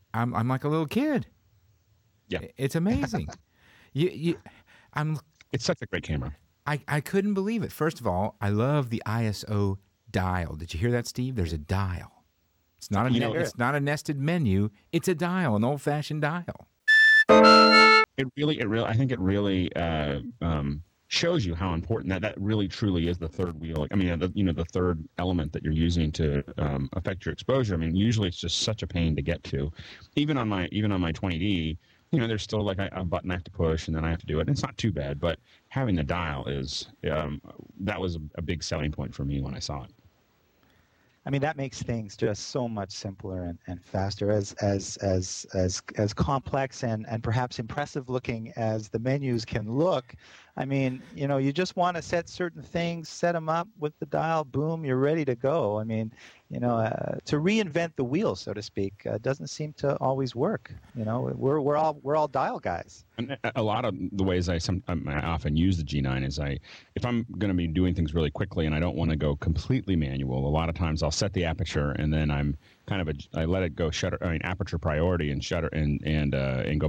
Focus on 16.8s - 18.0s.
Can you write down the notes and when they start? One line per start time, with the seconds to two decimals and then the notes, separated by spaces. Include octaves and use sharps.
16.88 A6
17.29 A3 D#4 C5 D#6
17.43 E6 F6
17.71 A4